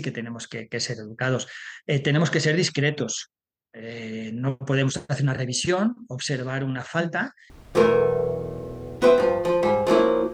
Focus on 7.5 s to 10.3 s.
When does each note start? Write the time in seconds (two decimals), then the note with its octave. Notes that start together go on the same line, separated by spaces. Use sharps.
7.75 B1 E2 E3 A3 A#4
9.02 B3 B4 C5 E5 G5
9.18 G2 F3
9.45 F3
9.63 G#2 G3
9.87 F3 F#3 A#3 E4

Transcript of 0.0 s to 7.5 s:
que tenemos que, ser educados. Eh, tenemos que ser discretos, eh, no podemos hacer una revisión, observar una falta